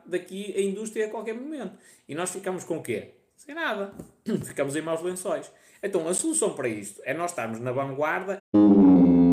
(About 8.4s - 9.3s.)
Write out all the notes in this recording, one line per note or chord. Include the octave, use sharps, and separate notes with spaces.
G#2
G2
F#2
F2